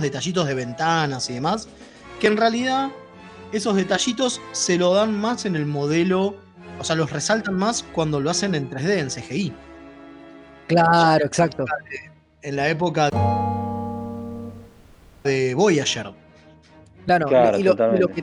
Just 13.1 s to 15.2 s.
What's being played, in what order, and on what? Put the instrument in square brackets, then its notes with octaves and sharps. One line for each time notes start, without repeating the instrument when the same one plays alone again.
[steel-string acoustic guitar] G2 A#3 G#5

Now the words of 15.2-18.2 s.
de Voyager. Claro, Claro, y, lo, y lo totalmente. que